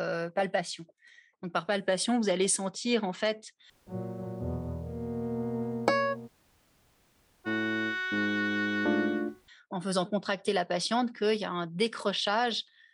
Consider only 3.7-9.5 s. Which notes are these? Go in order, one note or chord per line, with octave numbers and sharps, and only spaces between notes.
A#2 F#3
E2 B2
B2 A#3
C#5
A2 F#4
G#2
A3 D4 F4